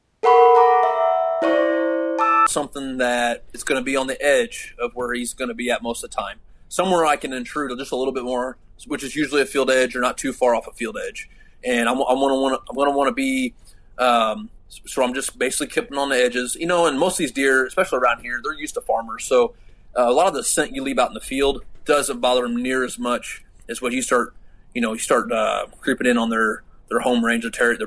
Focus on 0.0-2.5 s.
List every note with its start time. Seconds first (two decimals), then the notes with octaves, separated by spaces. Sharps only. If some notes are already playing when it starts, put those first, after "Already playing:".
0.23 A4 A#4 F#5 B5 C#6
0.55 F#5 A#5 D6
0.83 E5
1.42 E4 C5 D5 C#6
2.19 A5 D6 E6